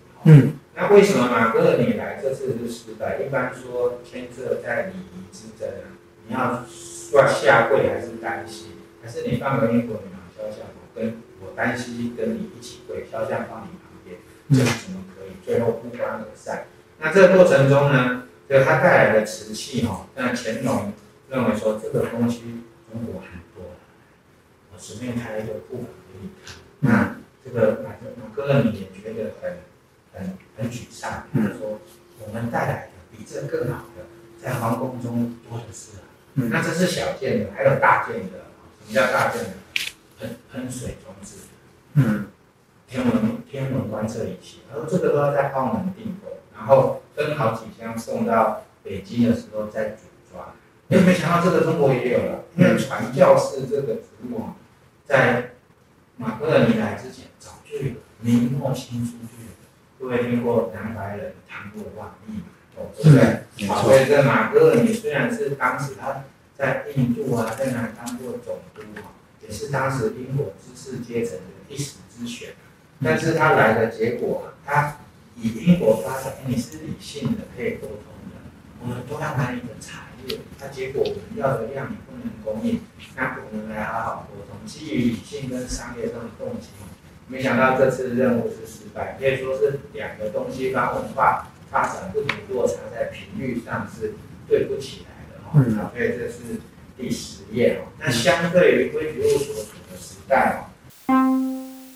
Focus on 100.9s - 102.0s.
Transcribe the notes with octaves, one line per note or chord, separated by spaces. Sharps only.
C4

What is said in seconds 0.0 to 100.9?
嗯，那为什么马哥尔尼来这次是失败？一般说牵涉在礼仪之争啊，你要算下跪还是单膝，还是你放个英国女王肖像，我跟我担心跟你一起跪，肖像放你旁边，这怎么可以？最后不欢而散。那这个过程中呢，就他带来的瓷器哈，那乾隆认为说这个东西中国很多，我随便开一个库房给你看。那这个马马哥尔尼也觉得很很很沮丧，他说我们带来的比这更好的，在皇宫中多的是啊。那这是小件的，还有大件的。什么叫大件的？喷喷水装置。嗯。天文天文观测仪器，他说这个都要在澳门订购，然后分好几箱送到北京的时候再组装。你有没有想到这个中国也有了？因为传教士这个职务啊，在马格尔尼来之前早就有，明末清初就有。各位听过南怀仁谈过万历嘛？哦，对不对？好，所以这马格尔尼虽然是当时他在印度啊，在哪当过总督啊，也是当时英国知识阶层的一时之选。但是他来的结果，他以英国发展，你是理性的，可以沟通的，我们都要买你的产业。他结果我们要的量你不能供应，那我们来好好沟通，基于理性跟商业上的动机。没想到这次任务是失败，可以说是两个东西方文化发展不同落差在频率上是对不起来的哈。嗯。所以这是第十页哦。那相对于规矩路所处的时代哦，